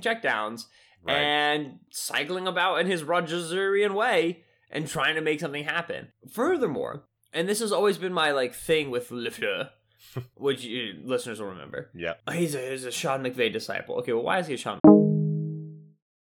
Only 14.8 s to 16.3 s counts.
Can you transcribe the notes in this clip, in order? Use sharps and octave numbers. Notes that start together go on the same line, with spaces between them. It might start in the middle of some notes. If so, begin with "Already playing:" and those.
D#3 G#3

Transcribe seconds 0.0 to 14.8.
checkdowns Right. and cycling about in his Rodgerserian way and trying to make something happen. Furthermore, and this has always been my like thing with LaFleur, which you listeners will remember. Yeah. Oh, he's a, he's a Sean McVay disciple. Okay, well, why is he a Sean